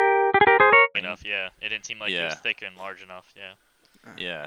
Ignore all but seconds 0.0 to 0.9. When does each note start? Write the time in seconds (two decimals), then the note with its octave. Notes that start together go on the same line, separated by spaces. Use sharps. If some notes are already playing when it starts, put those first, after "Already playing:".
Already playing: G4 A#4
0.34 G4
0.41 G#4
0.47 G4 A#4
0.60 G#4 C5
0.72 A#4 C#5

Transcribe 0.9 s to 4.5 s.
ring. enough. Yeah, it didn't seem like it was thick and large enough. Yeah. Yeah,